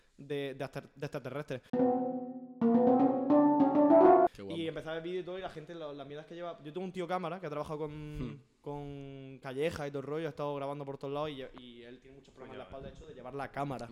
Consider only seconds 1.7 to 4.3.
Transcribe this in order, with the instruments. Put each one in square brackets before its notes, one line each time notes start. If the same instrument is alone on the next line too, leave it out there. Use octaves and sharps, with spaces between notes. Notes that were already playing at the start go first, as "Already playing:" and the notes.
[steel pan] B3
C4
A#3
B3
C4
C#4
D4
C#4
D4
E4
F#4
F4